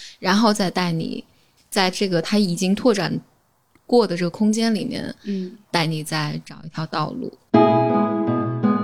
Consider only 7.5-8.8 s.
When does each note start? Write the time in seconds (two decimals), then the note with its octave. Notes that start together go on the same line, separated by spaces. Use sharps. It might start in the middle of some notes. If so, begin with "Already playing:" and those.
7.54 B2 E4 G#4
7.90 G#3 B3
8.27 B2
8.63 G#3 B3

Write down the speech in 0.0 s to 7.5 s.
然后再带你在这个他已经拓展过的这个空间里面，嗯带你再找一条道路。